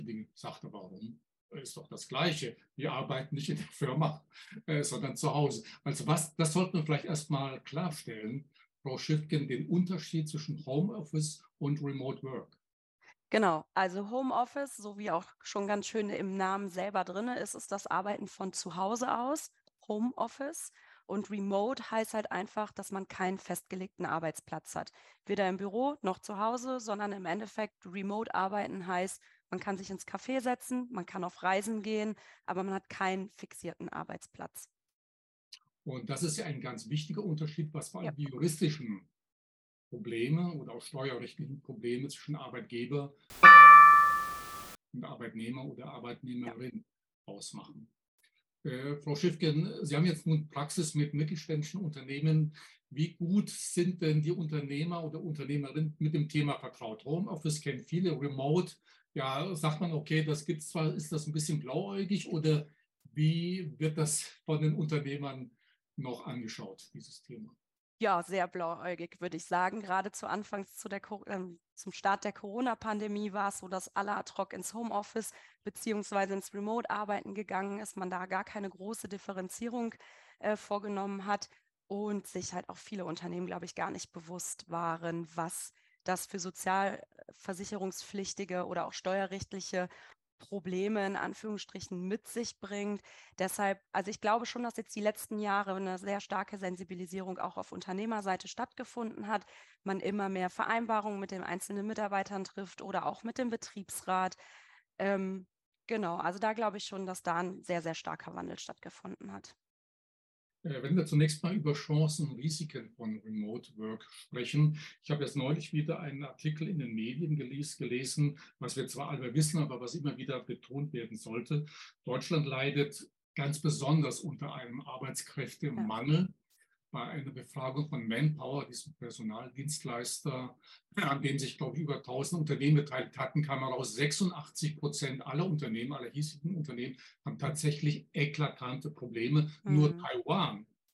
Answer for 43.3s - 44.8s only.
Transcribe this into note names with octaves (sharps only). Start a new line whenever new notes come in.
D6 E6 F#6 A6 A#6 D7